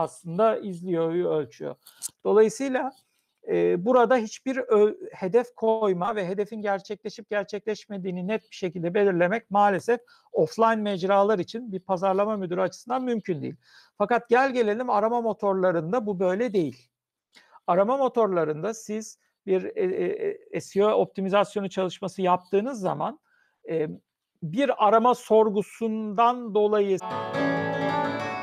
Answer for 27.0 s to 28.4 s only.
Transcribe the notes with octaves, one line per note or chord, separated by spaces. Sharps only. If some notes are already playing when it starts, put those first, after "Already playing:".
Already playing: F#3 A3
A2 B3
E3 G3 C#4
A2
C#4
E3 G3
D4
A2 E4
F#4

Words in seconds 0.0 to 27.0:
aslında izliyor, ölçüyor. Dolayısıyla e, burada hiçbir hedef koyma ve hedefin gerçekleşip gerçekleşmediğini net bir şekilde belirlemek maalesef offline mecralar için bir pazarlama müdürü açısından mümkün değil. Fakat gel gelelim arama motorlarında bu böyle değil. Arama motorlarında siz bir e, e, e SEO optimizasyonu çalışması yaptığınız zaman bir arama sorgusundan dolayı